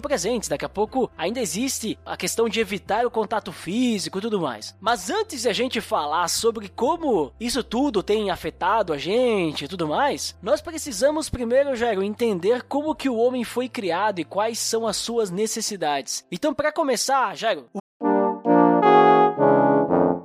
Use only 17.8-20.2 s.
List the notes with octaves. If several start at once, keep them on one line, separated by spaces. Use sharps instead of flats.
G3 A#3 D4
F3 A#3 D4
E3 A#3 C#4 F#4 G#4
C#3 E3 G#3 C#4 D4
F2 A2 D#3 C#4 D4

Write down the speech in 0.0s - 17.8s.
presentes. Daqui a pouco ainda existe a questão de evitar o contato físico e tudo mais. Mas antes de a gente falar sobre como isso tudo tem afetado a gente e tudo mais, nós precisamos primeiro, Jairo, entender como que o homem foi criado e quais são as suas necessidades. Então, para começar, Jairo, o